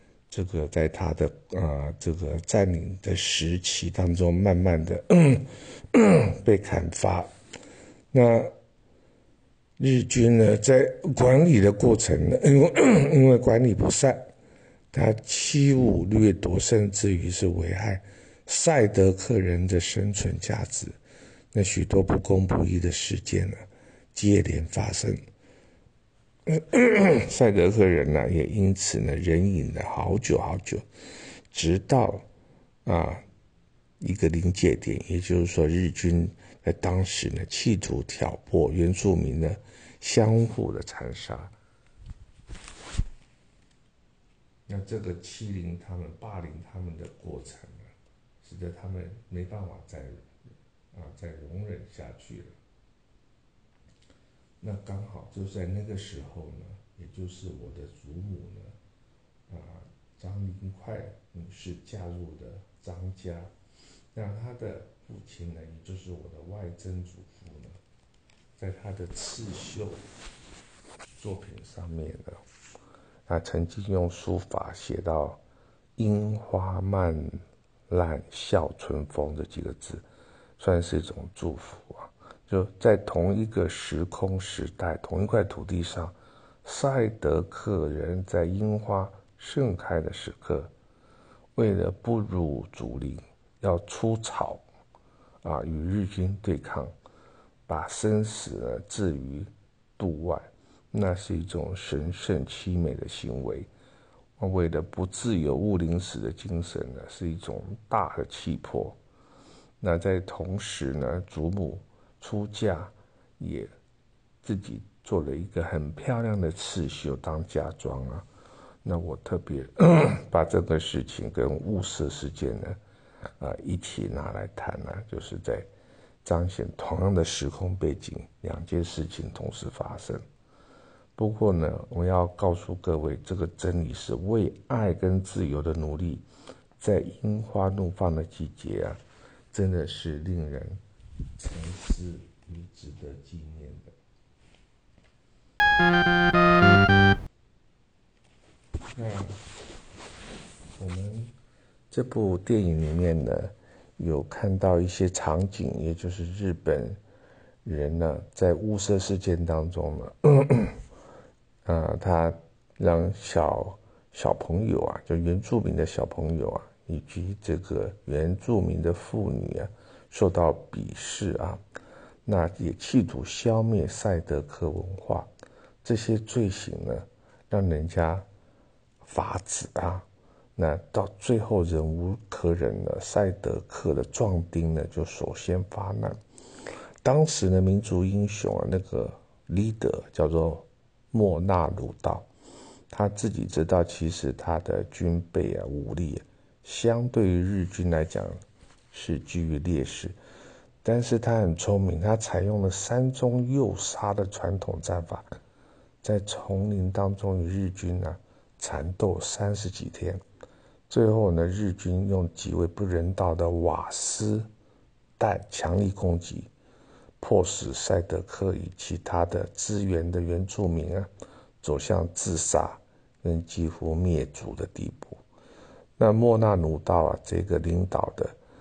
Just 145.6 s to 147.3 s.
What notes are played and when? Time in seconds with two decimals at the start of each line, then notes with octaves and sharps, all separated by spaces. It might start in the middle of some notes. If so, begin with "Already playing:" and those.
Already playing: G#5
145.79 F3
145.93 G5
146.06 F3
146.33 F3 D#5
146.61 G2 F5
146.88 G2 G5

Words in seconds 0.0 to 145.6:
这个在他的啊这个占领的时期当中，慢慢的被砍伐。那日军呢，在管理的过程呢，因为因为管理不善，他欺侮掠夺，甚至于是危害赛德克人的生存价值。那许多不公不义的事件呢，接连发生。赛德克人呢，也因此呢，忍隐了好久好久，直到啊一个临界点，也就是说，日军在当时呢，企图挑拨原住民的相互的残杀，那这个欺凌他们、霸凌他们的过程呢，使得他们没办法再啊再容忍下去了。那刚好就在那个时候呢，也就是我的祖母呢，啊，张灵快女士嫁入的张家，那她的父亲呢，也就是我的外曾祖父呢，在他的刺绣作品上面呢，他曾经用书法写到“樱花漫烂笑春风”这几个字，算是一种祝福啊。就在同一个时空时代，同一块土地上，赛德克人在樱花盛开的时刻，为了不辱祖灵，要出草。啊，与日军对抗，把生死呢置于度外，那是一种神圣凄美的行为。为了不自由勿临死的精神呢，是一种大的气魄。那在同时呢，祖母出嫁，也自己做了一个很漂亮的刺绣当嫁妆啊。那我特别把这个事情跟雾社事件呢。啊，一起拿来谈呢，就是在彰显同样的时空背景，两件事情同时发生。不过呢，我要告诉各位，这个真理是为爱跟自由的努力，在樱花怒放的季节啊，真的是令人沉思与值得纪念的。